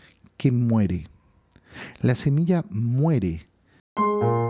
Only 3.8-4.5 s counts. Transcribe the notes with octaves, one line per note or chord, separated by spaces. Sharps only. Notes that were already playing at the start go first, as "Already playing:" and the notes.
G#3 C6
A#2